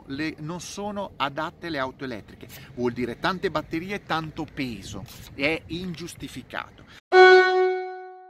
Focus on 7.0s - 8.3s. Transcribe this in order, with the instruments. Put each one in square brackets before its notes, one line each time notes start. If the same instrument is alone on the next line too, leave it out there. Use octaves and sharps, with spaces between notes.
[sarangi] F#4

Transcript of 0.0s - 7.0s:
le, non sono adatte alle auto elettriche, vuol dire tante batterie, tanto peso, è ingiustificato.